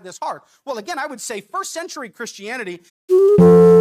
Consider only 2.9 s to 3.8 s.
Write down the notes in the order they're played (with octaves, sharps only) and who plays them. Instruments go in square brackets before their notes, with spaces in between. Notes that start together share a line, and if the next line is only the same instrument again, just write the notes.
[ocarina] F#4
G4
G#4
[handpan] F3 [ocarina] A4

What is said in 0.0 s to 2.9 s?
this hard. Well, again, I would say first century Christianity